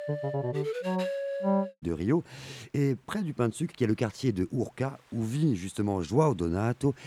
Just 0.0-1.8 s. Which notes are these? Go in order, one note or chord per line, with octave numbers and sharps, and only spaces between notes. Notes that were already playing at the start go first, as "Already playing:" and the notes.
Already playing: D5
D3
C#3
C#3
B2
D3 G4
A4
B4
F#3 C#5
C#5
G3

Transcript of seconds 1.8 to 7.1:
de Rio. Et près du pain de sucre, il y a le quartier de Urca où vit justement Joao Donato